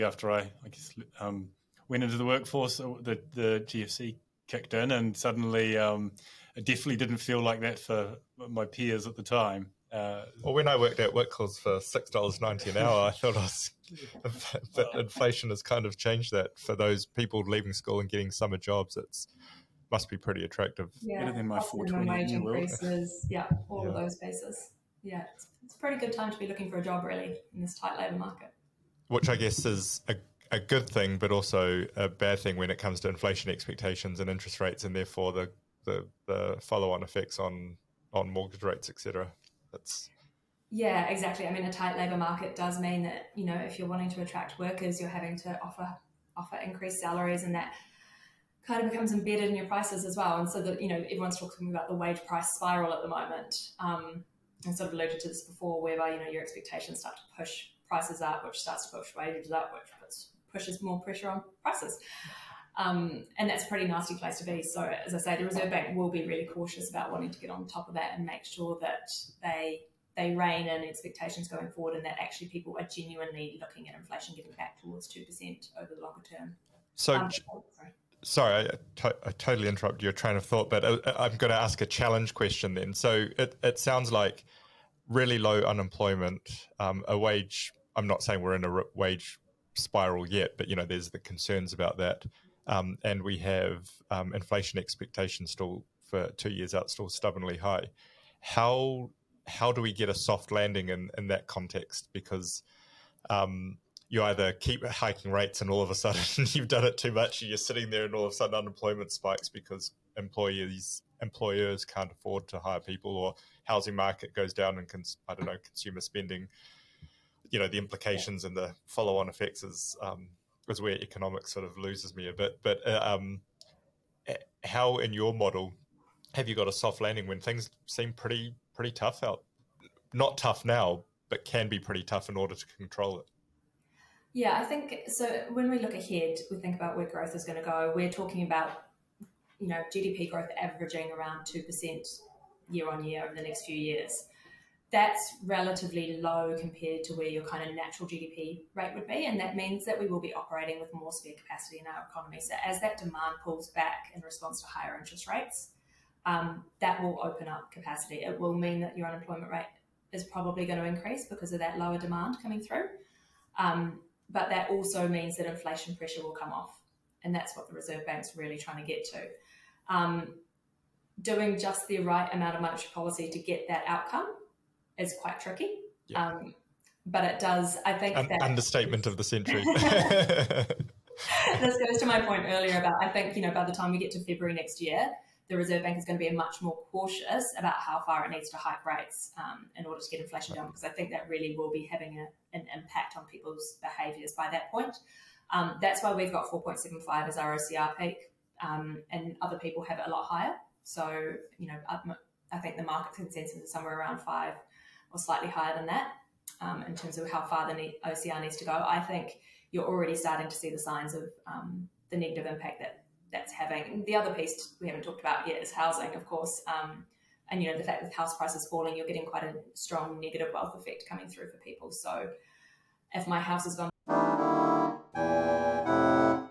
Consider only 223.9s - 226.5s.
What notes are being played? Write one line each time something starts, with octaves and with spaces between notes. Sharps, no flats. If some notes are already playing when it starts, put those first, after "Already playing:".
E3 G3 A3 B3 D4 D#4
D3 D#3 G3 A#3 E4
E2 A#2 E3 G5 G#5
F2 A2 C3 E4 F#5